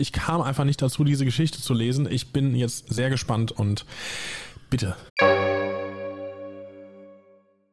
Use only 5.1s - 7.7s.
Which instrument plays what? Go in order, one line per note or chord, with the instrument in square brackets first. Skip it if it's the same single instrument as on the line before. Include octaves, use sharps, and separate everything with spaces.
[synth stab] G2 C#5 D7